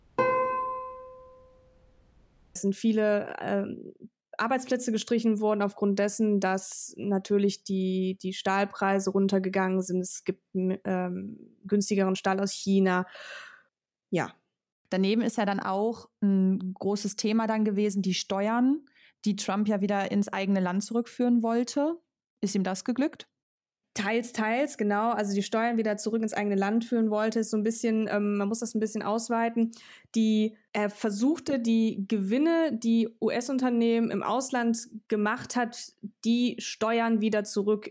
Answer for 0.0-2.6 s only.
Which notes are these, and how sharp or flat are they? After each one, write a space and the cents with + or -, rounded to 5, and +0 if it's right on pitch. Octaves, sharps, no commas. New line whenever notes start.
C5 -30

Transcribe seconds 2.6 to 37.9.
Es sind viele ähm, Arbeitsplätze gestrichen worden aufgrund dessen, dass natürlich die, die Stahlpreise runtergegangen sind. Es gibt ähm, günstigeren Stahl aus China. Ja. Daneben ist ja dann auch ein großes Thema dann gewesen, die Steuern, die Trump ja wieder ins eigene Land zurückführen wollte. Ist ihm das geglückt? Teils, teils, genau. Also die Steuern wieder zurück ins eigene Land führen wollte, so ein bisschen, ähm, man muss das ein bisschen ausweiten. Die, er versuchte die Gewinne, die US-Unternehmen im Ausland gemacht hat, die Steuern wieder zurück